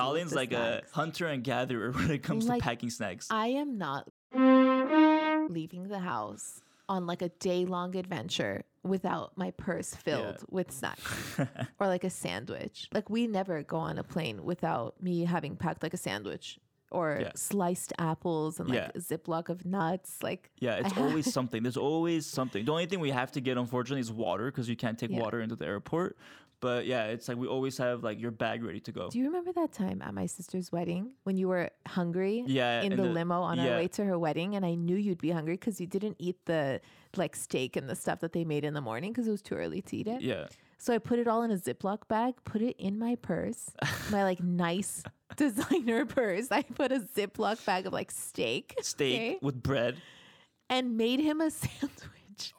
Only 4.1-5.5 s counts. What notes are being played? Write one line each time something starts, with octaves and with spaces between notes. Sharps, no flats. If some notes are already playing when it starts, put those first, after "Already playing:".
C4
D#4